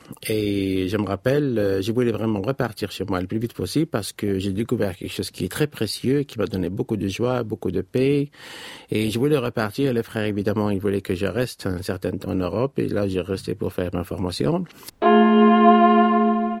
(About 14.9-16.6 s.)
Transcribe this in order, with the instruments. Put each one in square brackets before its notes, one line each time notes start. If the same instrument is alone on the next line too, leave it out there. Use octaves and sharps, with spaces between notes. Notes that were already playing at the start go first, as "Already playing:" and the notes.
[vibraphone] A3 G#4 [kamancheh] F4